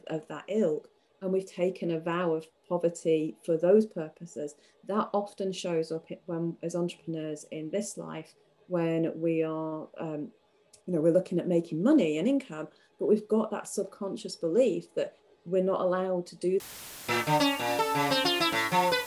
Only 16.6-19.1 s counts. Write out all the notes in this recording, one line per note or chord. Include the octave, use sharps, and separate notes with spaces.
A2
D3
C#4
A#2
A4
C#3
C4
F4
E4
A2
F3
B4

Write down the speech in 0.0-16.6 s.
of that ilk. And we've taken a vow of poverty for those purposes. That often shows up when, as entrepreneurs in this life when we are um, you know we're looking at making money and income but we've got that subconscious belief that we're not allowed to do